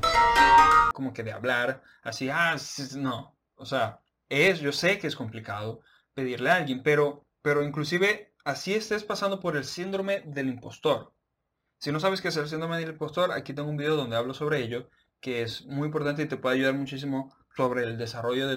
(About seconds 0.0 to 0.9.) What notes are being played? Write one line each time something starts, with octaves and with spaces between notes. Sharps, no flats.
E5
A#3 F5
C#4 E4 G4 A#5
A#3 D#6
F6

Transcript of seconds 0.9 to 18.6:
como que de hablar así, ah, no. O sea, es, yo sé que es complicado pedirle a alguien, pero, pero inclusive así estés pasando por el síndrome del impostor. Si no sabes qué es el síndrome del impostor, aquí tengo un video donde hablo sobre ello, que es muy importante y te puede ayudar muchísimo sobre el desarrollo de